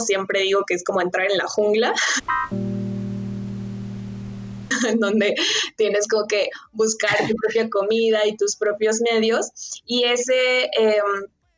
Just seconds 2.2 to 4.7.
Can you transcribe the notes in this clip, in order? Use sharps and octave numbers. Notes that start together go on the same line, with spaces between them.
B5 C6 D#6 E6 G6 A#6
A#2 G3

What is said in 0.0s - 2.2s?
Siempre digo que es como entrar en la jungla,